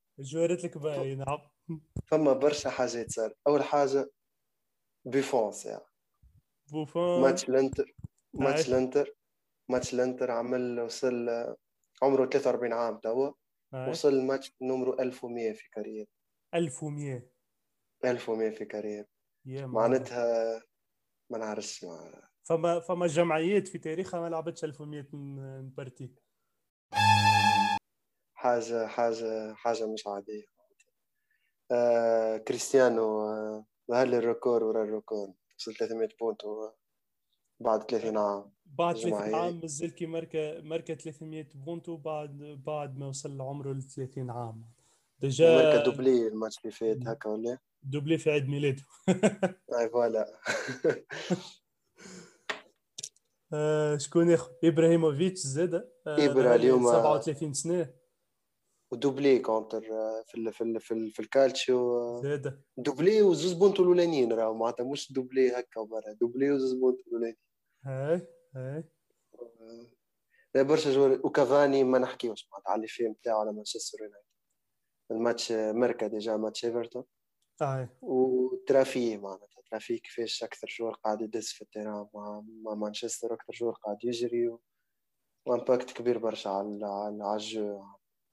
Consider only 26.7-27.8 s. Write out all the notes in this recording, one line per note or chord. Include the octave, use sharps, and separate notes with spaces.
G#2 G#5 A5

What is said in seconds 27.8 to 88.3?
حاجة حاجة حاجة مش عادية. آه كريستيانو آه هل ال record ورا ال record وصل 300 بونت و- بعد 30 عام. بعد 30 جمعيات. عام مازال كي ماركا ماركا 300 بونتو بعد بعد ما وصل عمره ل 30 عام. déjà ماركا doublé الماتش اللي فات هكا ولا؟ doublé في عيد ميلاده. أي voilà. آه شكون ياخذ إبراهيموفيتش زاد إبرا اليوم- 37 سنة. و doublé contre آه، في ال في ال في, ال في الكالتشيو. زاد. doublé وزوز بونتو الأولانيين راهو معناتها مش doublé هكا وبرا. doublé وزوز بونتو الأولانيين. آه، لا برشا جوار وكافاني ما نحكيوش معناتها على اللي فيه نتاعو على مانشستر يونايتد. الماتش آه، ميركا ديجا ماتش إيفرتون. هاي وترافيه معناتها ترافيه كيفاش أكثر جوار قاعد يدز في التيران مع, مع مانشستر أكثر جوار قاعد يجري و... وامباكت كبير برشا على على الجو.